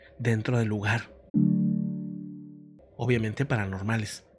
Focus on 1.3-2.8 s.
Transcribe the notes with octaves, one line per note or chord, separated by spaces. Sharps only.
D3 F#3 A3 D4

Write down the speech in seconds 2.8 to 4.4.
obviamente paranormales.